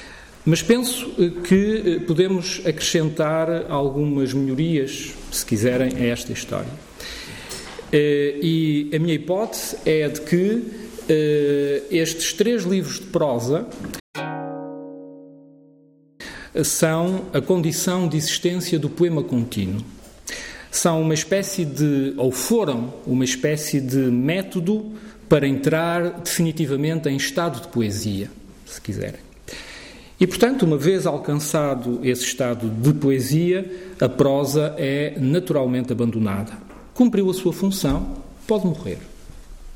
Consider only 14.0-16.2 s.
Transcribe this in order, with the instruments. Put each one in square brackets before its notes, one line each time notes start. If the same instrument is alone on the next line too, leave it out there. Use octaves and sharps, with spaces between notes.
[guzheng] D#3 C#4 D#4 F#4 A#4 B4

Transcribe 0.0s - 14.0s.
Mas penso eh, que eh, podemos acrescentar algumas melhorias, se quiserem, a esta história. Eh, e a minha hipótese é de que estes três livros de prosa